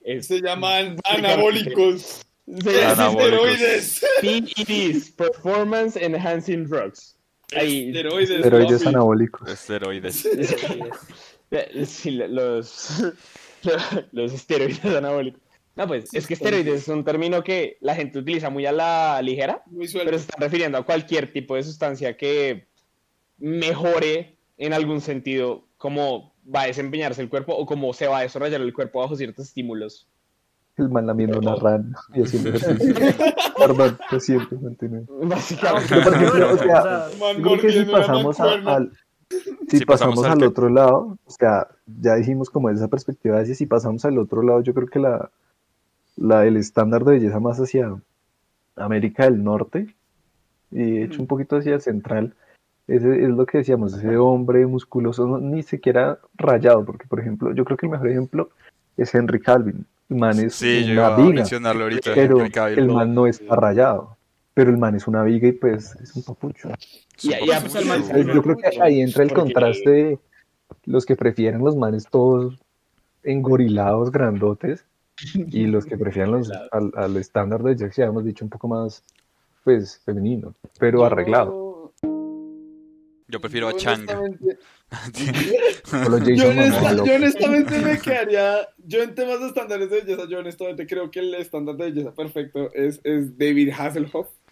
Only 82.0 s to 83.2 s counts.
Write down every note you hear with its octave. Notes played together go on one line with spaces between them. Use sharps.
D#4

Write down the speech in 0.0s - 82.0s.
Es Se llaman anabólicos. Esteroides. PEDs, Performance Enhancing Drugs. Ahí, Esteroides. Esteroides papi. anabólicos. Esteroides. Sí, lo- los, los esteroides anabólicos. No, pues es que esteroides es un término que la gente utiliza muy a la ligera, Muy pero se está refiriendo a cualquier tipo de sustancia que mejore en algún sentido cómo va a desempeñarse el cuerpo o cómo se va a desarrollar el cuerpo bajo ciertos estímulos. El man lamiendo una rana y haciendo ejercicio. Perdón, lo siento, continúe. Básicamente. Pero, por ejemplo, o sea, creo que si pasamos a- al, si Si pasamos pasamos al otro lado, o sea, ya dijimos como esa perspectiva de si pasamos al otro lado, yo creo que la, la el estándar de belleza más hacia América del Norte y de hecho un poquito hacia Central, ese es lo que decíamos, ese hombre musculoso, no- ni siquiera rayado, porque por ejemplo, yo creo que el mejor ejemplo es Henry Calvin. El man es Sí, yo una viga, mencionarlo ahorita. pero el man no está rayado. Pero el man es una viga y pues es un papucho. Y, y a- Supongo. o sea, el man- Entonces, yo creo que ahí entra el contraste de los que prefieren los manes todos engorilados, grandotes, y los que prefieren los, al, al estándar de Jack, ya hemos dicho, un poco más, pues, femenino, pero arreglado.